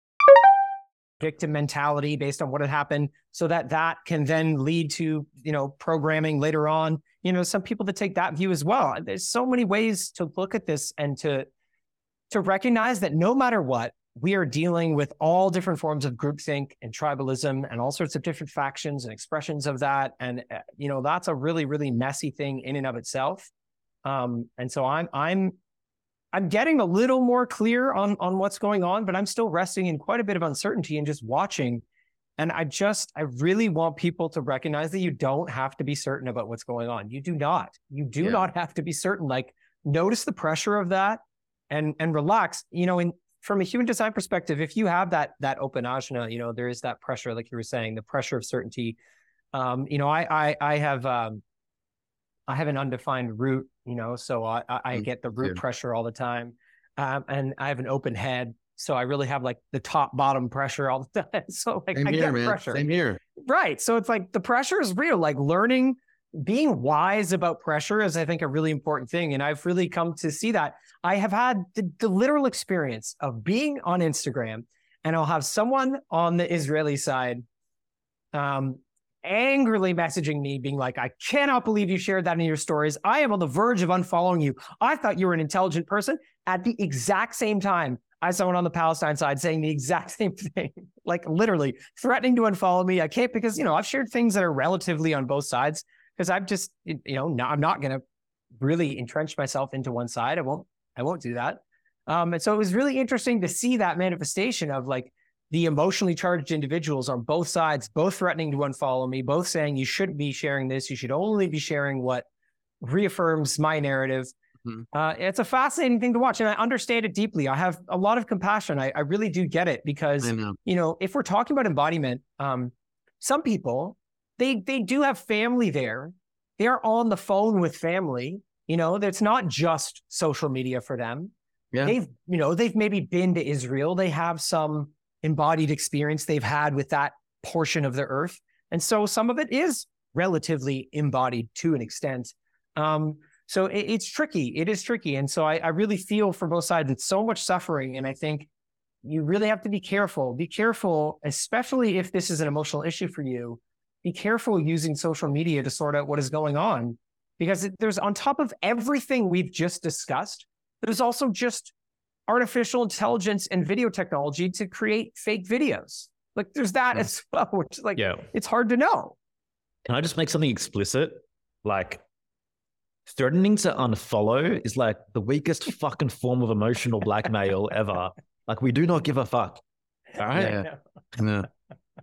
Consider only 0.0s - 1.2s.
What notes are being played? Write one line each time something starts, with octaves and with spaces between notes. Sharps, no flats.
D6
C#5
A#5
G5